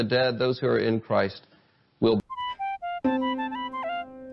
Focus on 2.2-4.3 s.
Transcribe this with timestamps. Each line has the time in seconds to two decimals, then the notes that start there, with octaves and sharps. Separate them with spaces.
2.30 C6
2.36 B5
2.59 G5
2.82 F5
3.04 C4 A5
3.21 B5
3.38 A5
3.51 A5
3.55 B5
3.73 C6
3.83 E5
3.89 F5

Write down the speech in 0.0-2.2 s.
dead, those who are in Christ will